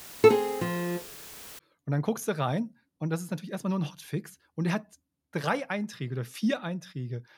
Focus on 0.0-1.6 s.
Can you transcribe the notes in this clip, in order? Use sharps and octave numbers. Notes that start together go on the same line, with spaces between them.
A4
C4 G#4
F3